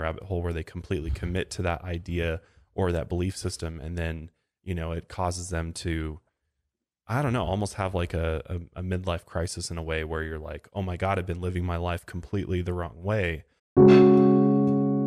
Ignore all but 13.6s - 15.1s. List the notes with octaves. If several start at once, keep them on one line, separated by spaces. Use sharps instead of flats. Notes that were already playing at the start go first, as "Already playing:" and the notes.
C#3 G#3 F#4